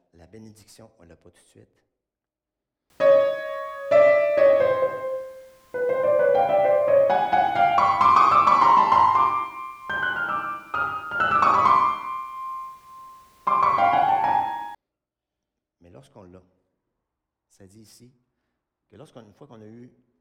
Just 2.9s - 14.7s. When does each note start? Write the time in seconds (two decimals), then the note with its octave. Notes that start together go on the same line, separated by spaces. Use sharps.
3.00 C#5 D#5
3.91 D5 E5
4.37 C#5 D#5
4.60 C5
4.82 C5
5.74 B4
5.89 C5
6.03 C5 D5
6.19 B4 C#5
6.34 F5 G5
6.49 D5 E5
6.64 C5 D5
6.88 C#5 D#5
7.10 F#5 G#5
7.32 F#5 G#5
7.55 F5 G5
7.78 B5 C#6
8.01 C6 D6
8.16 C#6 D#6
8.31 D6 E6
8.47 B5 C#6
8.61 A#5 C6
8.77 A5 B5
8.92 A#5 C6
9.15 C6 D6
9.90 G6
10.03 F#6
10.16 F6
10.29 D6 E6
10.74 D#6 F6
11.11 F6
11.20 E6 F#6
11.31 D6 E6
11.42 C#6 D#6
11.54 B5 C#6
11.65 C6 D6
13.47 C6 D6
13.62 B5 C#6
13.78 F5 G5
13.93 F#5 G#5
14.08 G5 A5
14.24 G#5 A#5